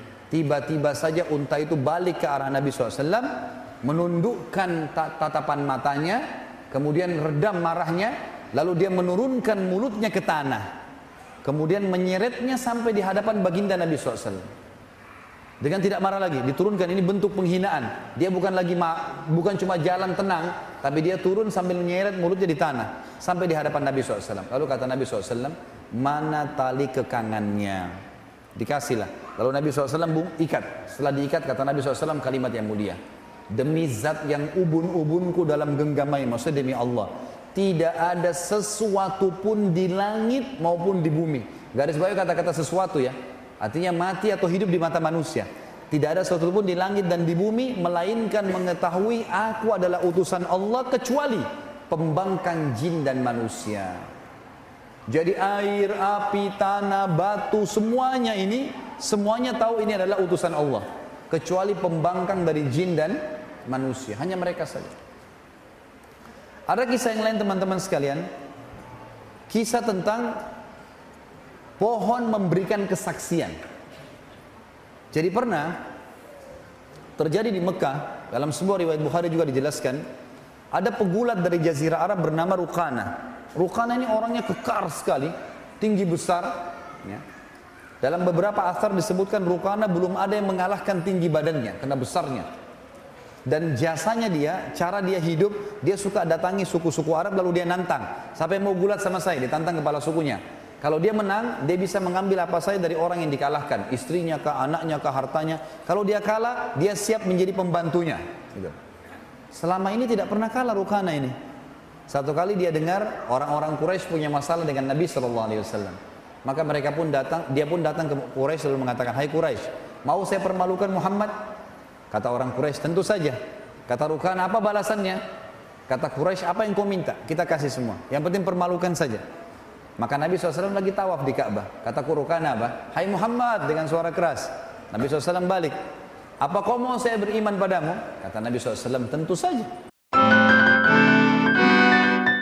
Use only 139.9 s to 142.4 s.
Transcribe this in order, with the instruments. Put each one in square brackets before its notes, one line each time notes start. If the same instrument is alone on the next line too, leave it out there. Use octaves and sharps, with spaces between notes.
[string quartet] A2 G3 C4 [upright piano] E6
[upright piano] F#6
G6
F#6
G6
[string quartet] C3 E3 A3 D4 A4 [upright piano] F#6
[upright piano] G6
F#6
G6
[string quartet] G3 B3 D4 F#4 B4 [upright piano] F#6
[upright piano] G6
F#6
A6
G6
A6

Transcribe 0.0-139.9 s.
Tiba-tiba saja unta itu balik ke arah Nabi SAW. Menundukkan tatapan matanya. Kemudian redam marahnya. Lalu dia menurunkan mulutnya ke tanah. Kemudian menyeretnya sampai di hadapan baginda Nabi SAW. Dengan tidak marah lagi, diturunkan ini bentuk penghinaan. Dia bukan lagi ma bukan cuma jalan tenang, tapi dia turun sambil menyeret mulutnya di tanah sampai di hadapan Nabi SAW. Lalu kata Nabi SAW, mana tali kekangannya? Dikasihlah. Lalu Nabi SAW bung, ikat. Setelah diikat kata Nabi SAW kalimat yang mulia. Demi zat yang ubun-ubunku dalam genggamai, maksudnya demi Allah. Tidak ada sesuatu pun di langit maupun di bumi. Garis bawah kata-kata sesuatu ya Artinya mati atau hidup di mata manusia. Tidak ada sesuatu pun di langit dan di bumi melainkan mengetahui aku adalah utusan Allah kecuali pembangkang jin dan manusia. Jadi air, api, tanah, batu, semuanya ini semuanya tahu ini adalah utusan Allah. Kecuali pembangkang dari jin dan manusia. Hanya mereka saja. Ada kisah yang lain teman-teman sekalian. Kisah tentang pohon memberikan kesaksian. Jadi pernah terjadi di Mekah dalam sebuah riwayat Bukhari juga dijelaskan ada pegulat dari jazirah Arab bernama Rukana. Rukana ini orangnya kekar sekali, tinggi besar. Ya. Dalam beberapa asar disebutkan Rukana belum ada yang mengalahkan tinggi badannya karena besarnya. Dan jasanya dia, cara dia hidup, dia suka datangi suku-suku Arab lalu dia nantang. Sampai mau gulat sama saya, ditantang kepala sukunya. Kalau dia menang, dia bisa mengambil apa saja dari orang yang dikalahkan, istrinya kah, anaknya kah, hartanya. Kalau dia kalah, dia siap menjadi pembantunya. Gitu. Selama ini tidak pernah kalah Rukana ini. Satu kali dia dengar orang-orang Quraisy punya masalah dengan Nabi Shallallahu Alaihi Wasallam. Maka mereka pun datang, dia pun datang ke Quraisy lalu mengatakan, Hai Quraisy, mau saya permalukan Muhammad? Kata orang Quraisy, tentu saja. Kata Rukana, apa balasannya? Kata Quraisy, apa yang kau minta? Kita kasih semua. Yang penting permalukan saja. Maka Nabi SAW lagi tawaf di Ka'bah. Kata Kurukana apa? Hai Muhammad dengan suara keras. Nabi SAW balik. Apa kau mau saya beriman padamu? Kata Nabi SAW, tentu saja.